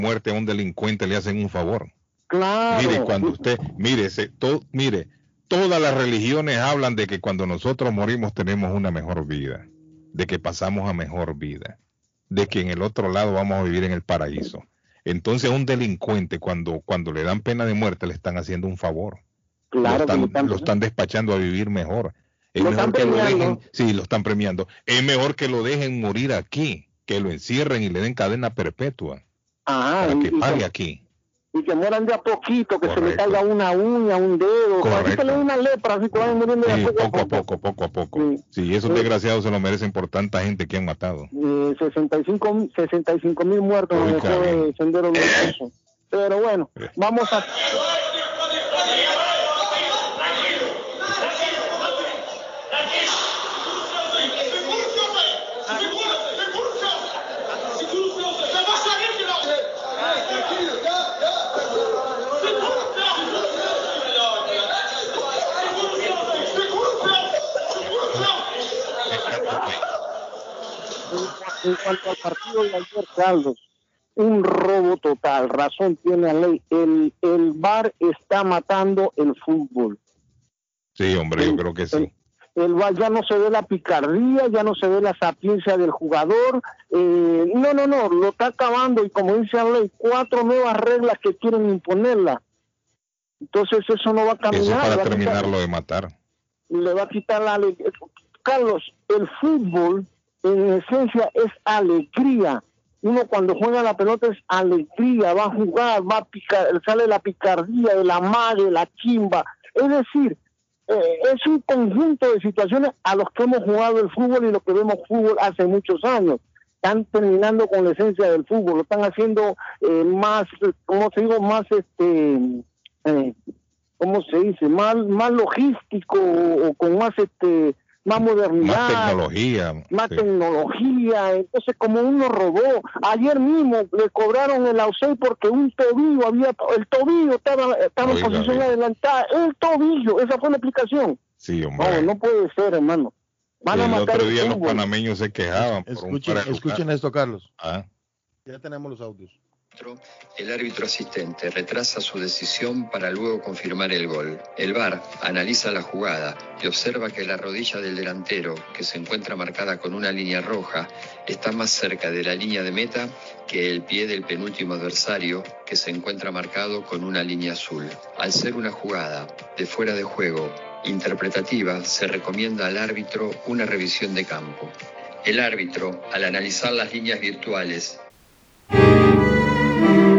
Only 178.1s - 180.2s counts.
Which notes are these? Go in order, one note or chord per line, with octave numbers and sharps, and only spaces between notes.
D2 G2 B2 D#3 G4 G#4
D2 B4
D#3 F#3 G3 E4 G4